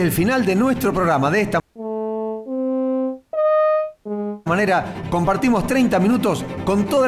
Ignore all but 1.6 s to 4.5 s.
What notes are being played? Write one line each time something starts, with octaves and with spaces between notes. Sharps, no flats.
A3
C4
D#5
G#3